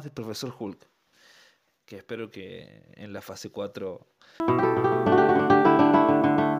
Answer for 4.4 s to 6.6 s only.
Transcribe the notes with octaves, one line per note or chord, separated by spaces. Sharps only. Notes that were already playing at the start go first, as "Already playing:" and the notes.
Already playing: E4
B2
B2 G4 A4
B2
G4
A3
A3 D4
F#4
D3 G4
F#4
D3 D4
D3 G4
D3 E4
D3 D4
A3 E4
D3
D3
A3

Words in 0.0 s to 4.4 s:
del Profesor Hulk, que espero que en la fase 4